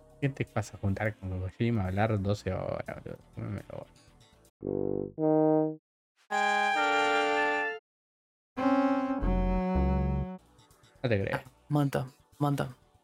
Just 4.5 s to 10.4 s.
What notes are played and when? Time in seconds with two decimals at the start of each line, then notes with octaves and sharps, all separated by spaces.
4.62 G1
5.19 D#3
6.31 G#3 G5 G#5
6.76 D4 A4 A#4 F5
7.36 A5
8.57 C4 C#4
9.22 F1 F#3
9.75 C#2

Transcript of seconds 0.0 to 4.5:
¿Qué te pasa a juntar con Kojima? Hablar 12 horas, boludo.